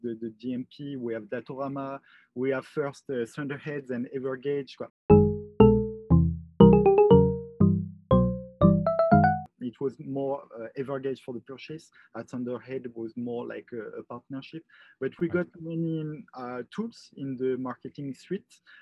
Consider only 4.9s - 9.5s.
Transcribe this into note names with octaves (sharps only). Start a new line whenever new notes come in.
G1 F#2 D#3 G#3 G#4
C2 B2 G#3 A4
E2 C3 E3
C#2 C3 E3 G3 A#4
G#4
G4
G#4
E2 C#3 F#3 A#4
G2 E3 G3
C2 B2 F#3 C5
G1 G2 E3 G3 D5
E5
E5
F#2 D#3 G#3 F5
F#5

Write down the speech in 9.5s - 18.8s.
It was more uh, Evergage for the purchase. At Thunderhead was more like a, a partnership. But we got many uh, tools in the marketing suite